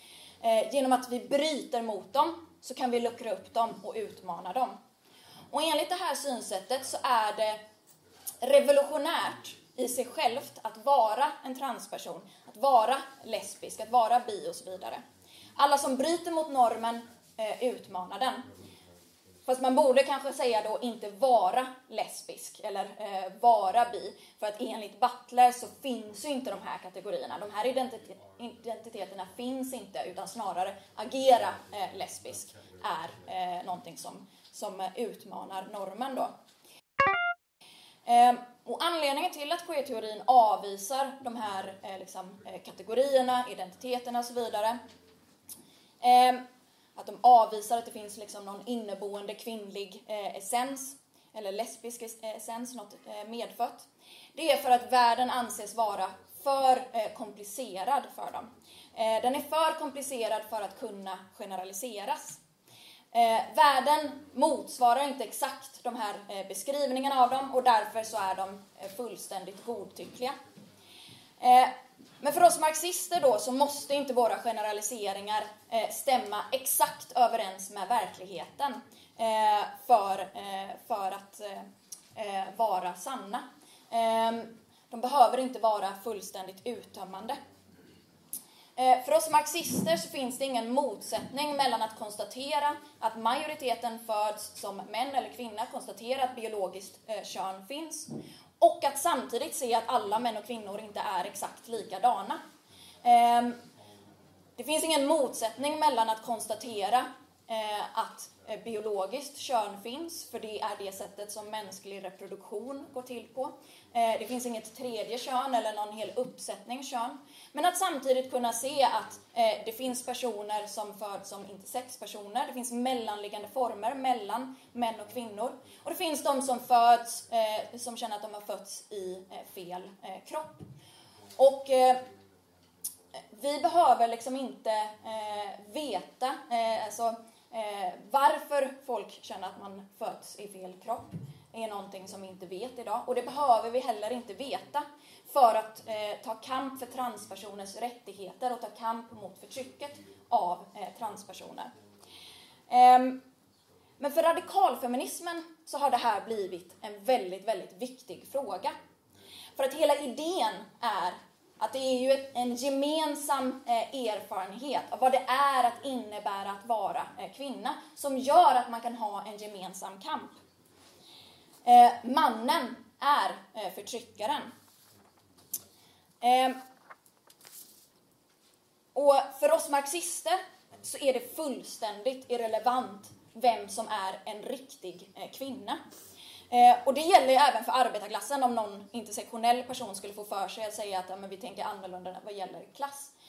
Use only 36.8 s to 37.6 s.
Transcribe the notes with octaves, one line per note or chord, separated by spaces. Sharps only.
C#5
G4
F5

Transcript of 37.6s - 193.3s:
Eh, och anledningen till att queer-teorin avvisar de här eh, liksom, eh, kategorierna, identiteterna och så vidare, eh, att de avvisar att det finns liksom någon inneboende kvinnlig eh, essens, eller lesbisk eh, essens, något eh, medfött, det är för att världen anses vara för eh, komplicerad för dem. Den är för komplicerad för att kunna generaliseras. Världen motsvarar inte exakt de här beskrivningarna av dem och därför så är de fullständigt godtyckliga. Men för oss marxister då så måste inte våra generaliseringar eh, stämma exakt överens med verkligheten eh, för, eh, för att vara sanna. Ehm, de behöver inte vara fullständigt uttömmande. För oss marxister så finns det ingen motsättning mellan att konstatera att majoriteten föds som män eller kvinna, konstatera att biologiskt kön finns, och att samtidigt se att alla män och kvinnor inte är exakt likadana. Ehm, det finns ingen motsättning mellan att konstatera eh, att Eh, biologiskt kön finns, för det är det sättet som mänsklig reproduktion går till på. Eh, det finns inget tredje kön eller någon hel uppsättning kön. Men att samtidigt kunna se att eh, det finns personer som föds som intersexpersoner, det finns mellanliggande former mellan män och kvinnor. Och det finns de som föds, som känner att de har fötts i fel kropp. Och vi behöver liksom inte veta, alltså Eh, varför folk känner att man föds i fel kropp är någonting som vi inte vet idag. Och det behöver vi heller inte veta för att eh, ta kamp för transpersoners rättigheter och ta kamp mot förtrycket av eh, transpersoner. Eh, men för radikalfeminismen så har det här blivit en väldigt, väldigt viktig fråga. För att hela idén är att det är ju en gemensam eh, erfarenhet av vad det är att innebära att vara eh, kvinna som gör att man kan ha en gemensam kamp. Eh, mannen är förtryckaren. Ehm, och för oss marxister så är det fullständigt irrelevant vem som är en riktig kvinna. Eh, och det gäller ju även för arbetarklassen om någon intersektionell person skulle få för sig att säga att ja, men vi tänker annorlunda vad gäller klass.